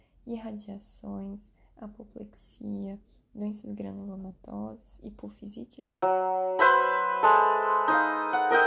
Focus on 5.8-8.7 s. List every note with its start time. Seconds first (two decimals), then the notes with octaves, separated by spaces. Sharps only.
6.02 F#3
6.59 B4 C5 E5 B5
7.23 G#3 A4
7.88 D#4 D#5 F5
8.33 F#5
8.51 A#4 D#5 E5 G5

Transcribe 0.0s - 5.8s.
irradiações, apoplexia, doenças granulomatosas, hipofisite